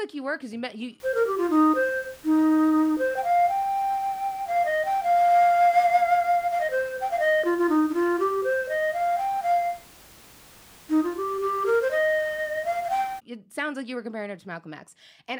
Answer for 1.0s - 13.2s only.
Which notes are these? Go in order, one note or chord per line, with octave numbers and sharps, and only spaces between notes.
C5
A#4
G4
F4
D#4
C5
D#4
C5
G5
F5
G5
F5
D#5
G5
F5
F5
D#5
C5
G5
F5
D#5
F4
F4
D#4
D#4
F4
G4
C5
D#5
F5
G5
F5
D#4
F4
G4
G4
A#4
C5
D#5
F5
F5
G5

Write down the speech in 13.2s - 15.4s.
it sounds like you were comparing him to Malcolm X. And